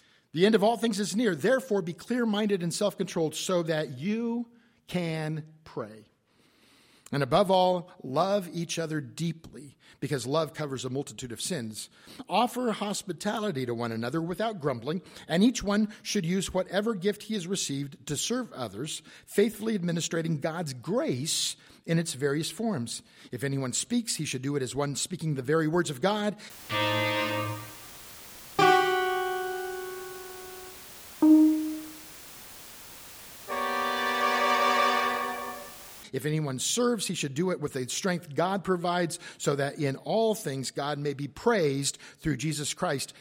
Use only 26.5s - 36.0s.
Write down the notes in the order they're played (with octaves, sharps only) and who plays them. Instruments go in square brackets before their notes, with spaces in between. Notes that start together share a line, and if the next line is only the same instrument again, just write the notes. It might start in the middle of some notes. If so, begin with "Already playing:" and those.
[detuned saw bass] A2 [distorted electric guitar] D4 [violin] D#4 [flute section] C5 D6
[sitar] F#4 G4
[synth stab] D#4
[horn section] A#3 B3 G4 C#5 D5